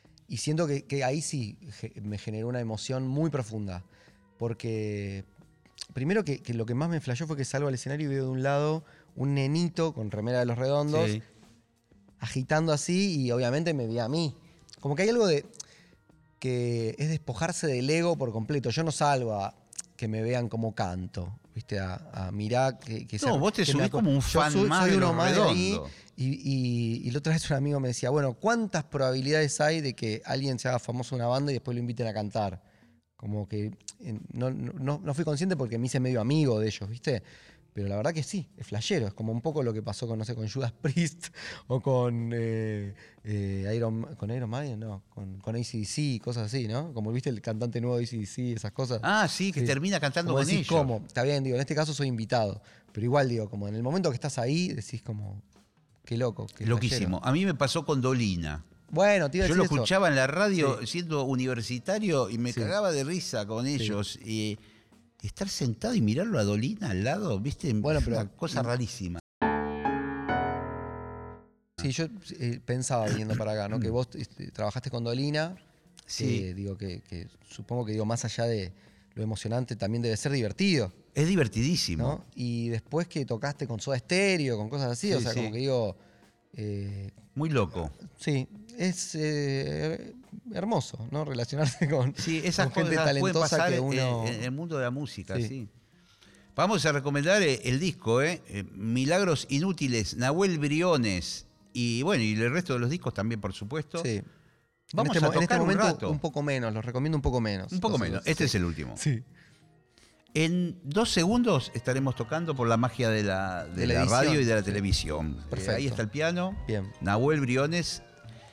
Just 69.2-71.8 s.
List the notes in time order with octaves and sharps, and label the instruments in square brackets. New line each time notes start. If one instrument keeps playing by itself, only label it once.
[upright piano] D2 A5
C#3 G#5
E1 F#5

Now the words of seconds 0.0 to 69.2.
Y siento que, que ahí sí ge- me generó una emoción muy profunda. Porque primero que, que lo que más me flashó fue que salgo al escenario y veo de un lado un nenito con remera de los redondos, Sí. agitando así y obviamente me vi a mí. Como que hay algo de que es despojarse del ego por completo. Yo no salgo a que me vean como canto, ¿viste? A, a mirar que, que No, vos te que subís como un Yo fan soy- más soy de uno más de ahí, Redondos. y, y- y la otra vez un amigo me decía, bueno, ¿cuántas probabilidades hay de que alguien se haga famoso en una banda y después lo inviten a cantar? Como que no, no- no fui consciente porque me hice medio amigo de ellos, ¿viste? Pero la verdad que sí, es flashero. Es como un poco lo que pasó con, no sé, con Judas Priest o con, eh, eh, Iron, con Iron Maiden, no, con, con ACDC, cosas así, ¿no? Como viste el cantante nuevo de ACDC, esas cosas. Ah, sí, que termina cantando Como con decís, ellos. ¿cómo? Está bien, digo, en este caso soy invitado. Pero igual, digo, como en el momento que estás ahí, decís como, qué loco. Qué Loquísimo. flashero. A mí me pasó con Dolina. Bueno, te iba a Yo decir lo eso. escuchaba en la radio Sí. siendo universitario y me Sí. cagaba de risa con ellos. Y estar sentado y mirarlo a Dolina al lado, ¿viste? Bueno, Es pero. una cosa rarísima.